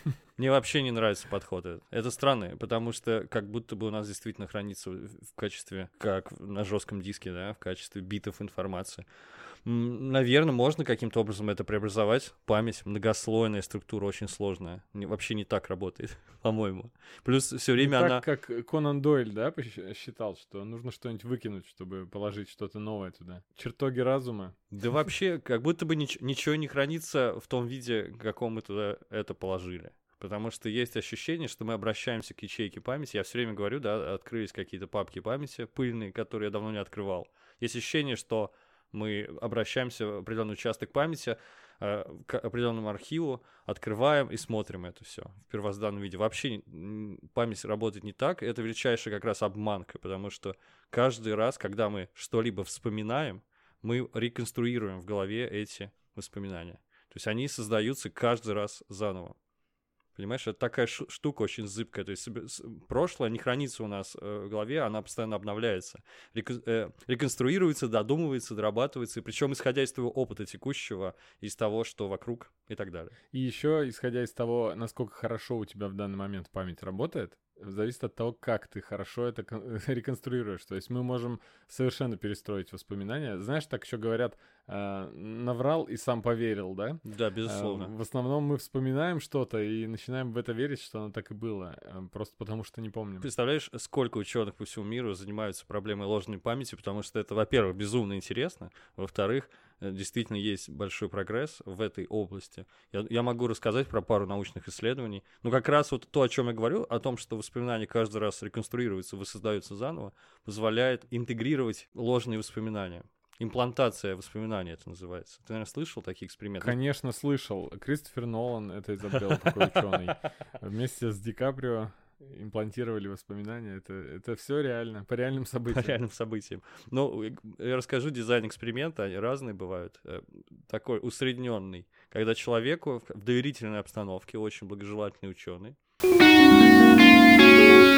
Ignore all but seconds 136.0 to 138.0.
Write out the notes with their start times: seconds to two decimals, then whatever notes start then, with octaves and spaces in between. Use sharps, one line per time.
136.04 F#4
136.12 F4
136.21 D#4 F#4
136.40 C#4
136.52 G#3
136.61 A#3
136.80 A#3
136.99 C#4 F4
137.39 C#4 F#4
137.58 G#4
137.70 F#4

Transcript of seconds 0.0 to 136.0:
Мне вообще не нравится подход этот. Это странно, потому что как будто бы у нас действительно хранится в качестве, как на жестком диске, да, в качестве битов информации. Наверное, можно каким-то образом это преобразовать. Память, многослойная структура очень сложная. Вообще не так работает, по-моему. Плюс все время время так, она... как Конан Дойль, да, считал, что нужно что-нибудь выкинуть, чтобы положить что-то новое туда. Чертоги разума. Да вообще, как будто бы нич- ничего не хранится в том виде, каком мы туда это положили. Потому что есть ощущение, что мы обращаемся к ячейке памяти. Я все время говорю, да, открылись какие-то папки памяти пыльные, которые я давно не открывал. Есть ощущение, что мы обращаемся в определенный участок памяти, э, к определенному архиву, открываем и смотрим это все в первозданном виде. Вообще память работает не так, это величайшая как раз обманка, потому что каждый раз, когда мы что-либо вспоминаем, мы реконструируем в голове эти воспоминания. То есть они создаются каждый раз заново. Понимаешь, это такая штука очень зыбкая. То есть прошлое не хранится у нас э, в голове, она постоянно обновляется, э, реконструируется, додумывается, дорабатывается, причем исходя из твоего опыта текущего, из того, что вокруг и так далее. И еще исходя из того, насколько хорошо у тебя в данный момент память работает, зависит от того, как ты хорошо это реконструируешь. То есть мы можем совершенно перестроить воспоминания. Знаешь, так еще говорят, э, наврал и сам поверил, да? Да, безусловно. Э, в основном мы вспоминаем что-то и начинаем в это верить, что оно так и было, э, просто потому что не помним. Представляешь, сколько ученых по всему миру занимаются проблемой ложной памяти, потому что это, во-первых, безумно интересно, во-вторых, действительно есть большой прогресс в этой области. Я, я могу рассказать про пару научных исследований. Ну, как раз вот то, о чем я говорю, о том, что воспоминания каждый раз реконструируются, воссоздаются заново, позволяет интегрировать ложные воспоминания. Имплантация воспоминаний это называется. Ты, наверное, слышал такие эксперименты? Конечно, слышал. Кристофер Нолан это изобрел такой ученый. Вместе с Ди Каприо имплантировали воспоминания. Это, это все реально, по реальным событиям. По реальным событиям. Ну, я расскажу дизайн эксперимента, они разные бывают. Э, такой усредненный, когда человеку в доверительной обстановке, очень благожелательный ученый,